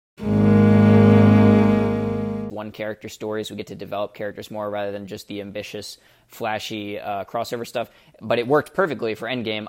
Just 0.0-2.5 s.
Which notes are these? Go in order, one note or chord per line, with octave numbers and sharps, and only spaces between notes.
G#1 G#3 A#3